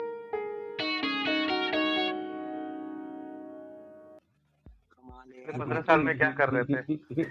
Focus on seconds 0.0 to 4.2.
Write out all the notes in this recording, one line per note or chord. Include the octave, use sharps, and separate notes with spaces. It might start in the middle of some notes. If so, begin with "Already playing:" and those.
Already playing: A#4
G#4
D#4 F#4
C#4 G#4
D#4 F#4
F#4 A#4
D#4 C#5
F#4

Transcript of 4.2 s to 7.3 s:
पंद्रह साल में क्या कर रहे थे?